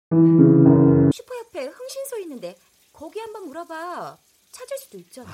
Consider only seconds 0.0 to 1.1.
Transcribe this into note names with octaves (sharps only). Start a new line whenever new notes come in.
E3
C#3
F#2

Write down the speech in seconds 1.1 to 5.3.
슈퍼협회 흥신소 있는데 거기 한번 물어봐. 찾을 수도 있잖아.